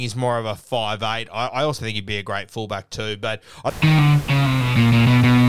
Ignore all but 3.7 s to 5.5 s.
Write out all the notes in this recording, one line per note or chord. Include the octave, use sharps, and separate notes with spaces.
D#3
D3
C#3
C3
B2
A#2
A#2
B2
B2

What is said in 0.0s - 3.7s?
he's more of a five eight. I, I also think he'd be a great fullback too. But I